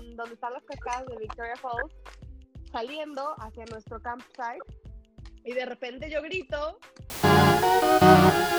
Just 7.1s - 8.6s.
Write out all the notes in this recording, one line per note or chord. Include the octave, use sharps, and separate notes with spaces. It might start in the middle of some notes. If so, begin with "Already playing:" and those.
F#2 D3 G#3 F4 G#4
G#4
F#4 A#4
D#4 F#4
F#2 D#3 F#3 D#4 F#4
D4 F4
F4 G#4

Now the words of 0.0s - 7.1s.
donde están las cascadas de Victoria Falls, saliendo hacia nuestro campsite y de repente yo grito